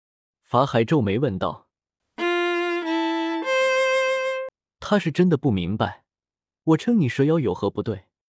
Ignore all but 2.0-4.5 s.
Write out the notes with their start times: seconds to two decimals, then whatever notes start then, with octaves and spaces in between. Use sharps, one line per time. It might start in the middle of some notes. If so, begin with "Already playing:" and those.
2.19 F4
2.85 E4 A5
3.45 C5